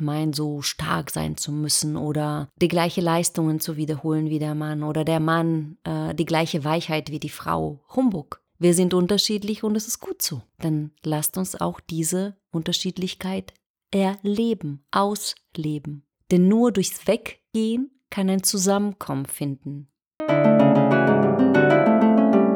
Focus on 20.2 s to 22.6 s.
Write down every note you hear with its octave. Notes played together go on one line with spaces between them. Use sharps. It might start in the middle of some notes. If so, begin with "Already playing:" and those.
Already playing: D#4
D3 E4
A3
C#3
C#3
E3 F#4
G#2
G3
C4
D3 F#4
F3 E4
A3
A3
C#4
G3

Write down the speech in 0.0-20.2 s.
meint, so stark sein zu müssen oder die gleiche Leistungen zu wiederholen wie der Mann oder der Mann äh, die gleiche Weichheit wie die Frau. Humbug. Wir sind unterschiedlich und es ist gut so. Dann lasst uns auch diese Unterschiedlichkeit erleben, ausleben. Denn nur durchs Weggehen kann ein Zusammenkommen finden.